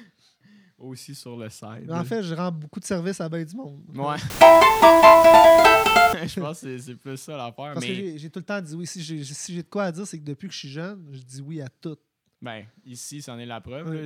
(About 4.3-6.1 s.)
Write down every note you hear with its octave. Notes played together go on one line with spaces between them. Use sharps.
E4 G5 A#5
A4 A5 C6
E4 A#5 D6
E4 A5 C6
E4
F5 A5
E4
F5
A4 E5 G5
A4
F5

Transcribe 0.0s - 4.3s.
Aussi sur le site. en fait, je rends beaucoup de services à ben du monde. Ouais,